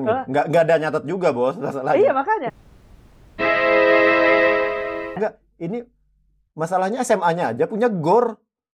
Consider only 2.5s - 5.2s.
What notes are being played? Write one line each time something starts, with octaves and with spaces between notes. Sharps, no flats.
E4 G#4 C5 D#5 E5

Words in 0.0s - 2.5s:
Hah? Nggak, nggak ada nyatet juga bos masalahnya. Iya makanya.